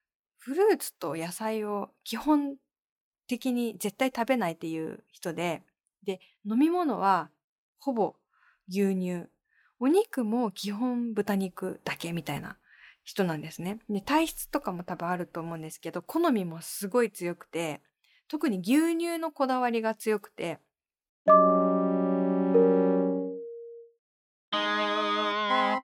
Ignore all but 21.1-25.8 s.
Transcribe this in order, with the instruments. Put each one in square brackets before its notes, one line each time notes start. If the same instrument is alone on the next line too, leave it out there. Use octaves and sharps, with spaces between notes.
[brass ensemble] F#3 G3 C#4 [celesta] D#5 D6
[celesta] A#4
[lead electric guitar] G#3 [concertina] D#4 D#6
[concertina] C4 B5 C6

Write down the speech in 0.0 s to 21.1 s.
フルーツと野菜を基本的に絶対食べないっていう人で、で、飲み物はほぼ牛乳。お肉も基本豚肉だけみたいな人なんですね。で、体質とかも多分あると思うんですけど、好みもすごい強くて、特に牛乳のこだわりが強くて、